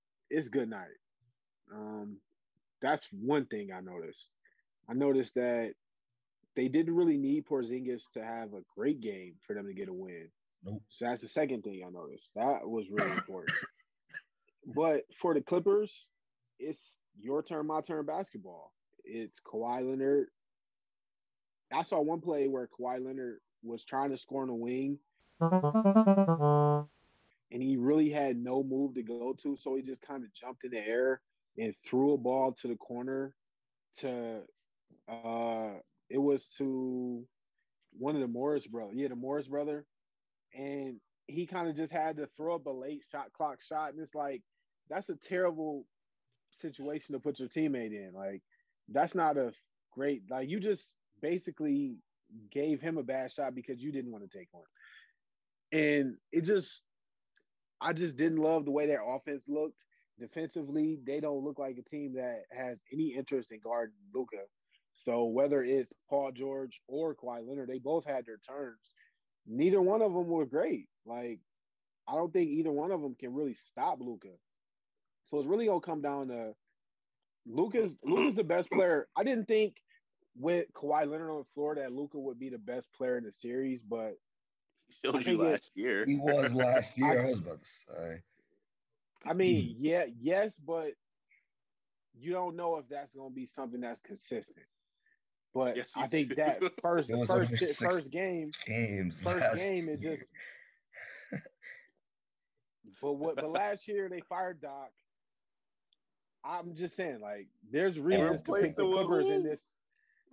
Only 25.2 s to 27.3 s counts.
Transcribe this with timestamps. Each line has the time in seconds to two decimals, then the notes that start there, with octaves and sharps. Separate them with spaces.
25.41 E3
25.52 F#3
25.63 D3
25.74 A3
25.85 G3
25.95 A3
26.06 G3
26.17 G3
26.28 E3
26.38 D3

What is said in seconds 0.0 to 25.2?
it's good night. Um, that's one thing I noticed. I noticed that they didn't really need Porzingis to have a great game for them to get a win. Nope. So that's the second thing I noticed. That was really important. but for the Clippers, it's your turn, my turn basketball. It's Kawhi Leonard. I saw one play where Kawhi Leonard was trying to score on a wing